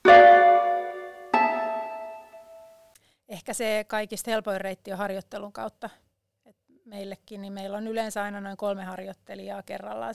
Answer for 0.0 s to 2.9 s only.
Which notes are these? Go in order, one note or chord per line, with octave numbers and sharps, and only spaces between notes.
F#4 B4 D5 F5
E5 A5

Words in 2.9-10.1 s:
Ehkä se kaikista helpoin reitti on harjoittelun kautta. Meillekin, niin meillä on yleensä aina noin kolme harjoittelijaa kerrallaan